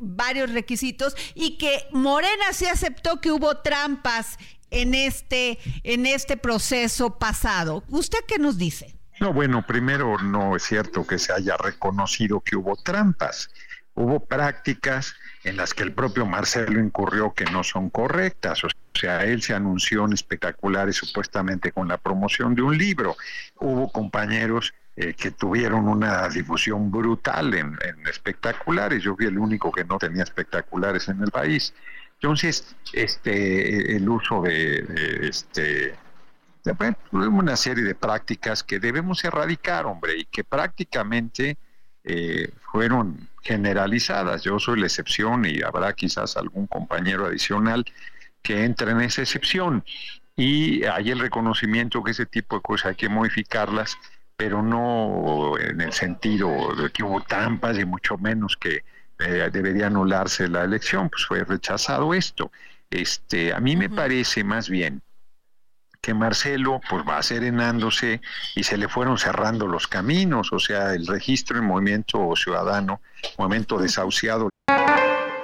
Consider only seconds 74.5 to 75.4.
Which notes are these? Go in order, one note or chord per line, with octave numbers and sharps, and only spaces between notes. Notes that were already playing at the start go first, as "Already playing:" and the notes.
C#4
B4
D4
C5